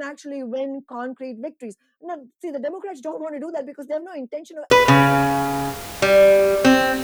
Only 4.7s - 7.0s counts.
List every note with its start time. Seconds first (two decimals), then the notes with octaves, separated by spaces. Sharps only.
4.71 B4
4.88 C#3
6.02 G3
6.65 C4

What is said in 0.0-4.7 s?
actually win concrete victories. Now, see, the Democrats don't want to do that because they have no intention of